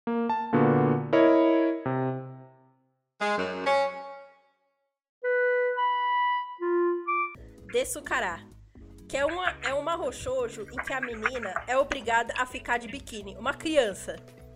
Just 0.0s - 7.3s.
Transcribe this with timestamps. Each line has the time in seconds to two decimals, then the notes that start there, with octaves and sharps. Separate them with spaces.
0.07 A#3
0.29 A5
0.53 A#2 D3 A#3 B3 F#4
1.13 E4 A#4 C#5 D#5
1.86 C3
3.21 G#3
3.38 F#2
3.66 C#4
5.24 B4
5.77 B5
6.61 F4
7.08 D6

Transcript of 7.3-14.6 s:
de Sukara. Que é uma, é um Mahou Shoujo em que a menina é obrigada a ficar de biquíni. Uma criança.